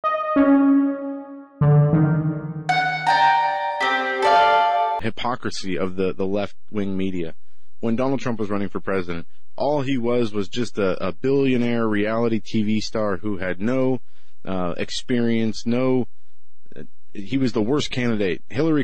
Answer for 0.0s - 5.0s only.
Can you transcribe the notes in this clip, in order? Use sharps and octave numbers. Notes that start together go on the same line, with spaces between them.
D#5
C#4
D3
D#3
F#5
D5 G5 A#5
C4 G4
A4 D5 F5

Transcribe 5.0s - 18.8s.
hypocrisy of the, the left wing media. When Donald Trump was running for president, all he was was just a, a billionaire reality TV star who had no uh, experience, no he was the worst candidate. Hillary